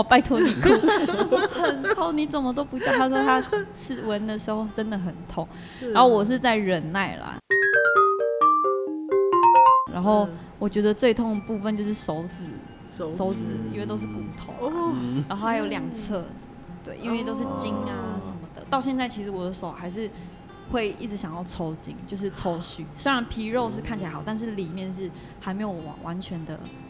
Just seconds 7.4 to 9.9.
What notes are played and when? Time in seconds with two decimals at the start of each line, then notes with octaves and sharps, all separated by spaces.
7.50 G4 A#6
7.62 G#6
7.73 A#4 D5 G6
7.85 F6
7.95 G4 D#6
8.19 A#4 D5
8.41 D#4 D6
8.64 G4 C5
8.87 D#4
9.09 G4 C5
9.33 F4 C6
9.43 A#5
9.54 C5 A#5
9.66 C6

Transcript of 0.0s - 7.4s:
拜托你哭。我说很痛，你怎么都不叫？他说他是闻的时候真的很痛，然后我是在忍耐啦。